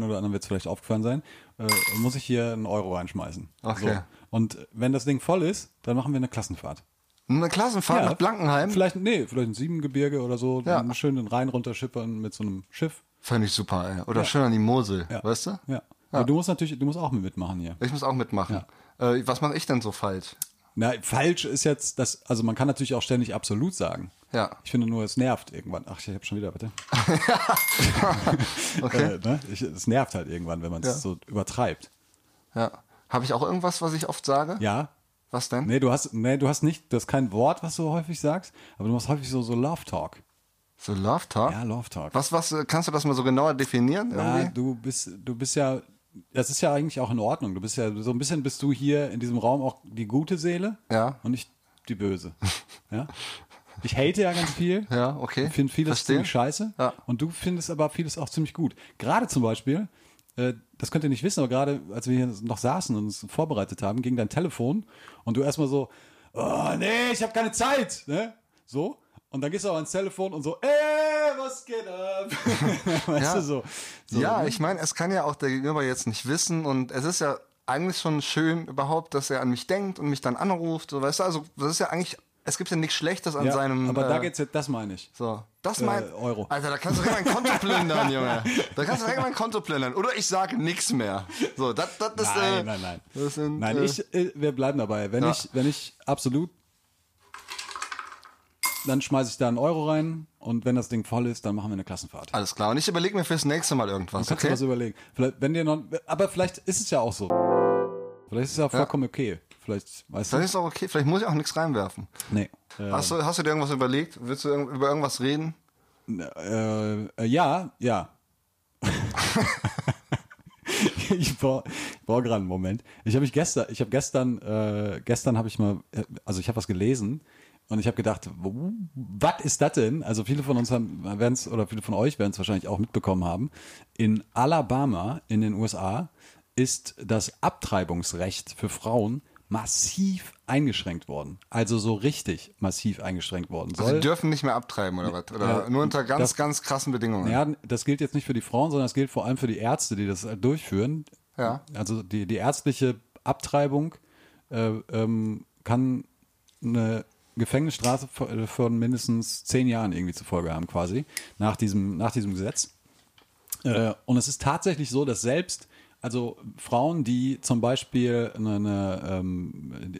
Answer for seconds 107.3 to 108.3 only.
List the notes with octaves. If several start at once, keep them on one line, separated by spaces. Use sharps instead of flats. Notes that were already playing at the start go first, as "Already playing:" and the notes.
Already playing: A2 F3 C4
G4 B4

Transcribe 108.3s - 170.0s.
Vielleicht ist es ja vollkommen okay. Vielleicht, weißt Vielleicht du? ist es auch okay. Vielleicht muss ich auch nichts reinwerfen. Nee. Äh, Hast, du, hast du dir irgendwas überlegt? Willst du über irgendwas reden? Äh, äh, ja, ja. ich brauche brauch gerade einen Moment. Ich habe mich gestern, ich habe gestern, äh, gestern habe ich mal, äh, also ich habe was gelesen und ich habe gedacht, was ist das denn? Also viele von uns haben, werden es oder viele von euch werden es wahrscheinlich auch mitbekommen haben. In Alabama in den USA ist das Abtreibungsrecht für Frauen massiv eingeschränkt worden. Also so richtig massiv eingeschränkt worden. Also Soll- die dürfen nicht mehr abtreiben oder was? Oder Ja, nur unter ganz, das- ganz krassen Bedingungen? ja, das gilt jetzt nicht für die Frauen, sondern das gilt vor allem für die Ärzte, die das halt durchführen. Ja. Also die, die ärztliche Abtreibung äh, ähm, kann eine Gefängnisstrafe von von mindestens zehn Jahren irgendwie zur Folge haben, quasi, nach diesem, nach diesem Gesetz. Äh, und es ist tatsächlich so, dass selbst also Frauen, die zum Beispiel eine, eine ähm,